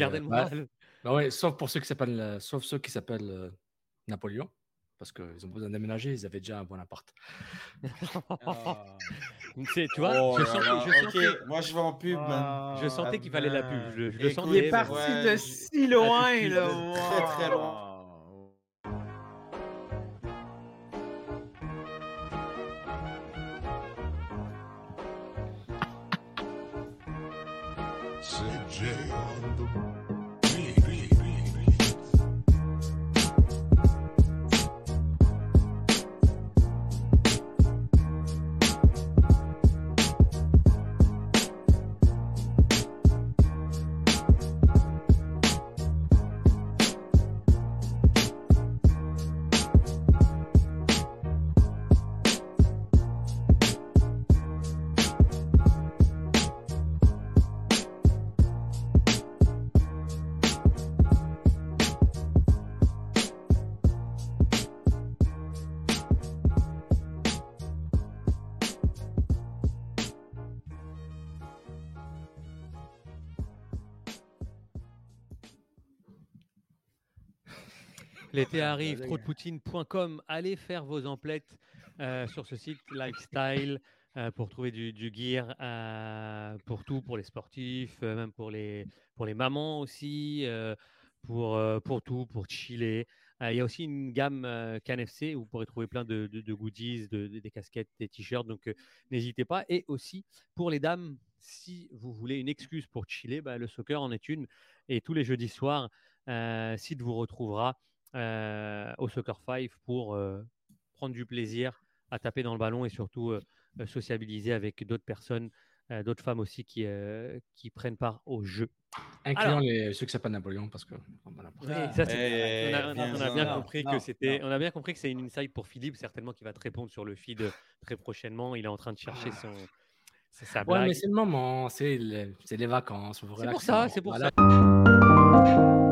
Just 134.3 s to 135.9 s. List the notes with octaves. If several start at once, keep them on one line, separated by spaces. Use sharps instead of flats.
G2 D#6
G2
A#3 F6
D6
D#3
C6
C4 F5
D#3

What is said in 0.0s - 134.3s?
Gardez le moral. bah ouais, sauf pour ceux qui s'appellent, sauf ceux qui s'appellent Napoléon. Parce qu'ils ont besoin d'aménager, ils avaient déjà un bon appart. C'est- tu vois, Oh je là sentais, là, je sentais- moi je vais en pub, man. Je sentais qu'il fallait la pub. Je, je le Écoute, sentais. Il est parti de je- si loin, là. très, très loin. L'été arrive, trop-de-poutine.com. Allez faire vos emplettes euh, sur ce site lifestyle euh, pour trouver du, du gear euh, pour tout, pour les sportifs, même pour les, pour les mamans aussi, pour, pour tout, pour chiller. Il y a aussi une gamme KNFC où vous pourrez trouver plein de, de- de goodies, de- de- des casquettes, des t-shirts. Donc n'hésitez pas. Et aussi pour les dames, si vous voulez une excuse pour chiller, bah, le soccer en est une. Et tous les jeudis soirs, Sid vous retrouvera au Soccer 5 pour euh, prendre du plaisir à taper dans le ballon et surtout euh, euh, sociabiliser avec d'autres personnes, euh, d'autres femmes aussi qui, euh, qui prennent part au jeu. Incluant Alors- les, ceux qui s'appellent Napoléon, parce que. on, a, bien compris que c'était, on a bien compris que c'est une insight pour Philippe, certainement qui va te répondre sur le feed euh, très prochainement. Il est en train de chercher son, sa- sa Ouais, blague. mais c'est le moment, c'est les, c'est les vacances. C'est pour ça, c'est pour ça